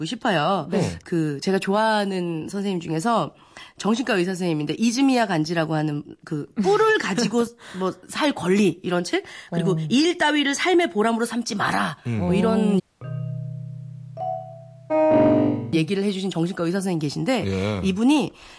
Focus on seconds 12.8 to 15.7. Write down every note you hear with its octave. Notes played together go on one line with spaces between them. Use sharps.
B2 D#3
E5 F#5
D#4 G5
G1 A2 C3 A3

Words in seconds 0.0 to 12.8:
싶어요. 네. 그 제가 좋아하는 선생님 중에서 정신과 의사 선생님인데 이즈미야 간지라고 하는 그 뿔을 가지고 뭐살 권리 이런 책 그리고 어. 일 따위를 삶의 보람으로 삼지 마라 뭐 이런